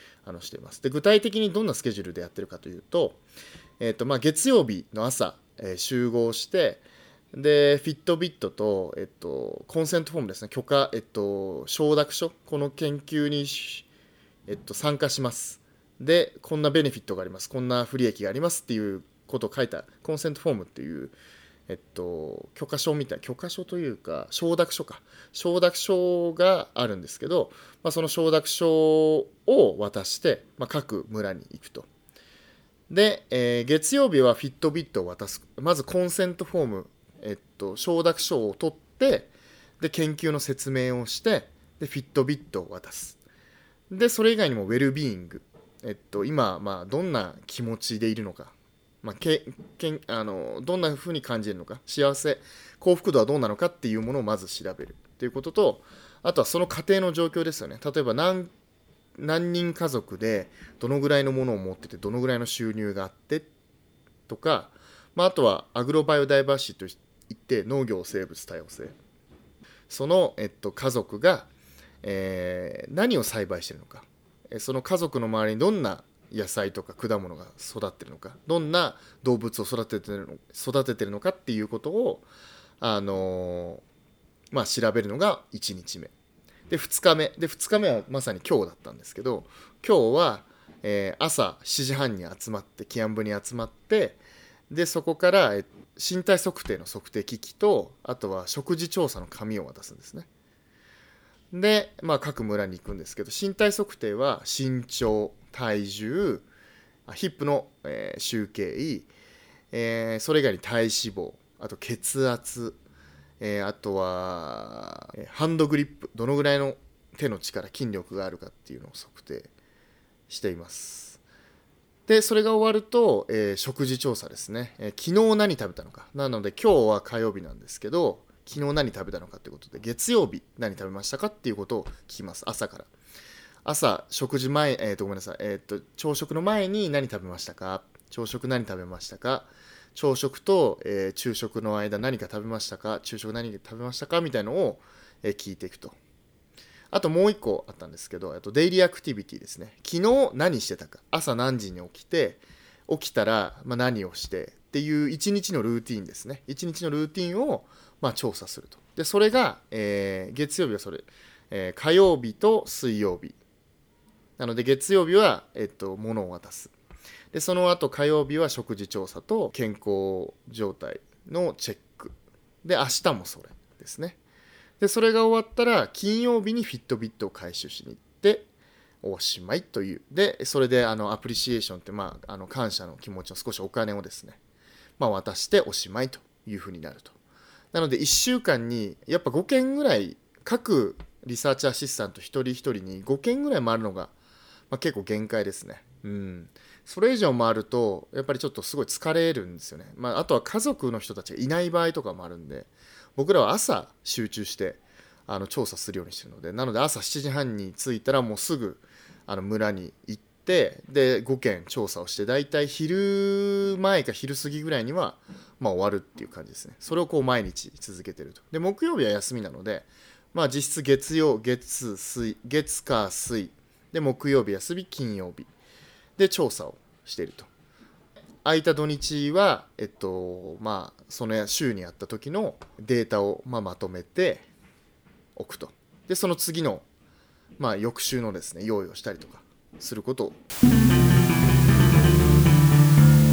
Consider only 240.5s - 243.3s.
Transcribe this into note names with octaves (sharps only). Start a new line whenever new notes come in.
C2 B3
A3
B2 F3
F3
B2
E3
C2
E3
D2 G3
F3
D2 E3
F3
D3
D3 E3
D3
D2